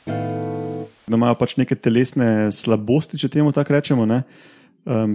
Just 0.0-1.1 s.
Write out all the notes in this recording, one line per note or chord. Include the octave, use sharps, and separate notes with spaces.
A2 D#3 A3 B3 F5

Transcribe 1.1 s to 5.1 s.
da imajo pač neke telesne slabosti, če temu tako rečemo, ne, um,